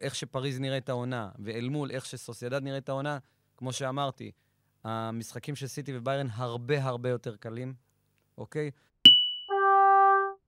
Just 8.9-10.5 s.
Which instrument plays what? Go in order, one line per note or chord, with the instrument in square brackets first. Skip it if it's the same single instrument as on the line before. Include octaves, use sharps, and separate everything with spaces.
[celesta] F#7
[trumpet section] G4